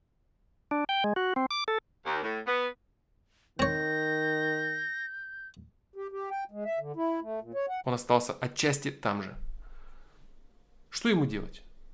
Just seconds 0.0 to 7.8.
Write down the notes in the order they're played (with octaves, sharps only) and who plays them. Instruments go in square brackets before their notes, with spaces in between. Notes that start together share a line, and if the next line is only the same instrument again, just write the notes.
[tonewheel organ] D4
G5
G#3
F#4
C4
D6
A4
[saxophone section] D#2
A2
B3
[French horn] D#3 [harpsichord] C4 C#5 [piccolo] G6 [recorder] A#6
[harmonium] G4
G4
G5
G#3
E5
D3
E4
A3
A#2
C#5
F#5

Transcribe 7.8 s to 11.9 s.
Он остался отчасти там же. Что ему делать?